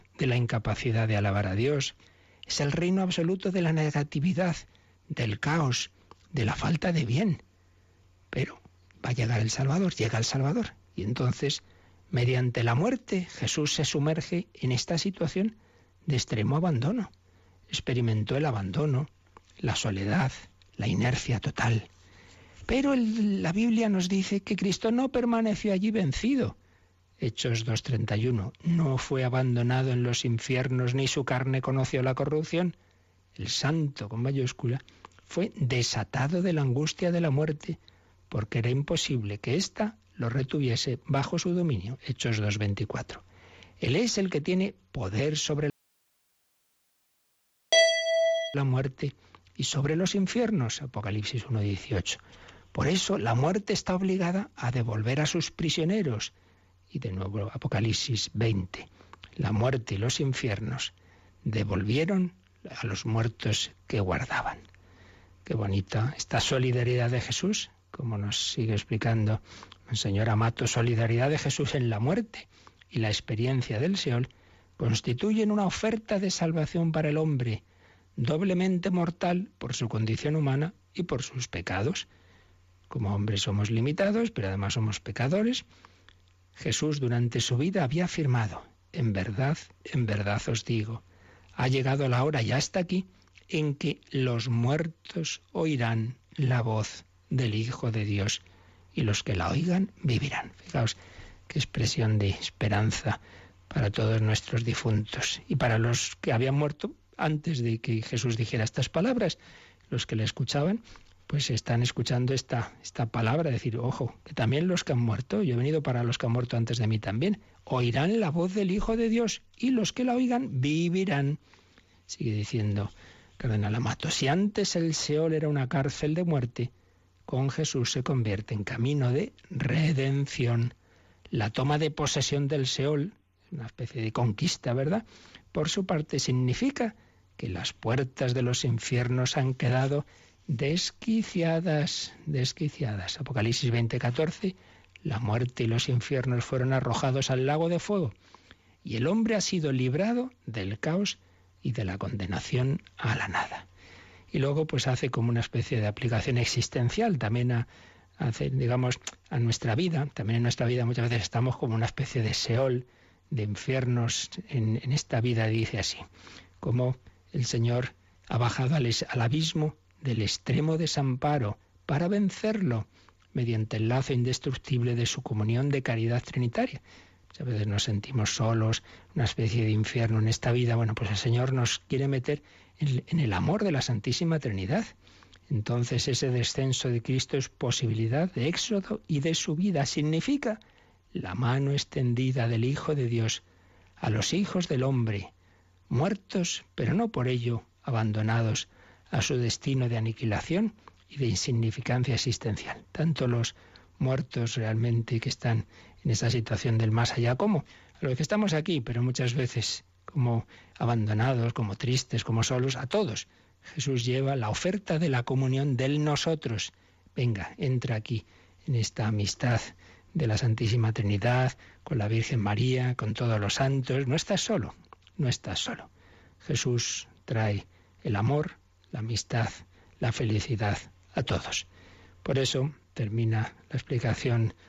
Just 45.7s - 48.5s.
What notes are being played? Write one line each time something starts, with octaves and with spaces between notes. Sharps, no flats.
E5